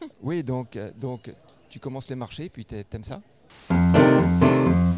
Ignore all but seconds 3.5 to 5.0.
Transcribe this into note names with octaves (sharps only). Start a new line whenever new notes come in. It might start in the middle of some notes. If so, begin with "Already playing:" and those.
F2
C3 D#3 A3 D4
F2
C3 D#3 A3 D4
F2